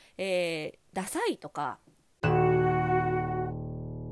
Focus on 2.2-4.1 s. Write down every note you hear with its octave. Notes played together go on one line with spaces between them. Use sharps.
D#1 F#4 F#6 E7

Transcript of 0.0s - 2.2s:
えー、ダサいとか